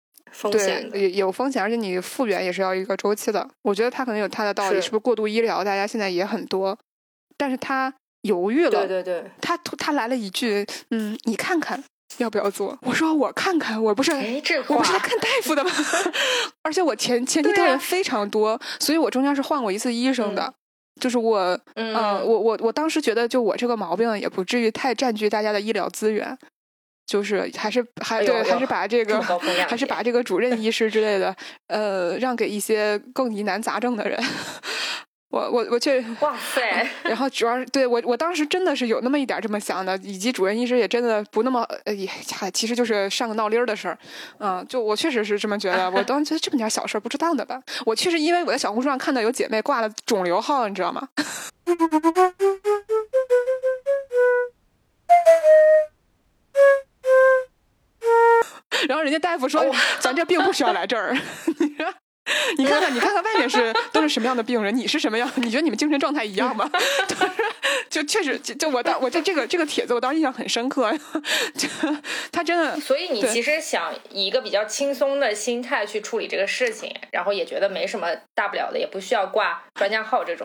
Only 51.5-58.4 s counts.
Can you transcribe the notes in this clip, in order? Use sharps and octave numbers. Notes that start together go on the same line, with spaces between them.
F4
E4
D#4
E4
F#4
G4
G#4
A4
C5
B4
C5
C5
C#5
B4
F5
E5
D#5
C#5
C5
A#4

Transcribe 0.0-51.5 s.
风险，有有风险，而且你复原也是要一个周期的。我觉得他可能有他的道理，是不是过度医疗？大家现在也很多，但是他犹豫了，对对对，他他来了一句，嗯，你看看要不要做？我说我看看，我不是我不是来看大夫的吗？而且我前前期的人非常多，所以我中间是换过一次医生的。就是我，嗯呃，我我我当时觉得，就我这个毛病也不至于太占据大家的医疗资源，就是还是还对，还是把这个还是把这个主任医师之类的，呃，让给一些更疑难杂症的人。我我我确哇塞， 然后主要是对我，我当时真的是有那么一点这么想的，以及主任医师也真的不那么，呃，也嗨其实就是上个闹铃儿的事儿，嗯，就我确实是这么觉得，我当时觉得这么点小事儿不值当的吧，我确实因为我在小红书上看到有姐妹挂了肿瘤号，你知道吗？